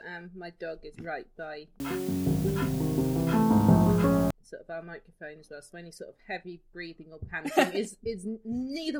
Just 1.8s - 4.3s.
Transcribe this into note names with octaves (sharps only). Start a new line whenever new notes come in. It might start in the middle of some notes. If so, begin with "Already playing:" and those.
Already playing: C#3
F#3
F#2
G#1
G3
C3
D#3
C3
E3
A3
G#2
A#1
G#3
C#4